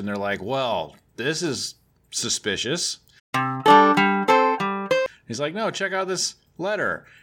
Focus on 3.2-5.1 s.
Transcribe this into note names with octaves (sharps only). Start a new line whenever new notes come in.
C3
G3 D4 A4
G3
C4 A4 C5
G3
C5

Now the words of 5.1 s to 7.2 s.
He's like, no, check out this letter.